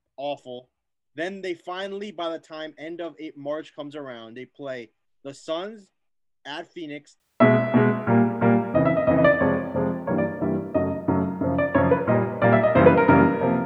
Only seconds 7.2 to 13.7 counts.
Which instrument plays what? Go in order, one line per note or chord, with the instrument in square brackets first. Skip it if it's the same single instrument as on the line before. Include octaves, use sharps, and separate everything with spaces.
[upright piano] B2 G#3 E5
B2 G#3
A#2 G3 A#3
A#2 G3 A#3
F2 C#3 E3 D#5
E5
D#5
F2 C#3 E3 D#5
D#5
D5
F2 C3 F3 G#3 C#5
F2 C3 F3 G#3
G2 E3 G3 A#3 C#5
D5
G2 E3 G3 A#3 E5
F#2 C#3 F#3 A3 D#5
F#2 C#3 F#3 A3
F#2 C#3 F3
D5
F#2 C#3 F3 C#5
B4
A#2 G3 A#3 D#5
A#2 G3 A#3 D5
E5
D#5
F#2 C#3 E3 G3 A#3 C5
B4
A#4
F#2 C#3 E3 G3 A#3 A#4
C3 F3 A#3